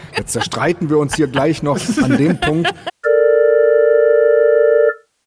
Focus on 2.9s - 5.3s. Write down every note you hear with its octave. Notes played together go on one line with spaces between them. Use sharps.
A4 A#4 D5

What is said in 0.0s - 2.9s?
Jetzt zerstreiten wir uns hier gleich noch an dem Punkt,